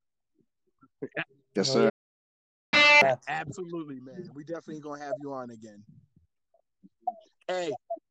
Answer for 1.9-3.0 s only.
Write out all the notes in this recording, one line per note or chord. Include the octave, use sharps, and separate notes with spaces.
D4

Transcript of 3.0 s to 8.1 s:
yeah. Absolutely, man. We definitely gonna have you on again. Hey,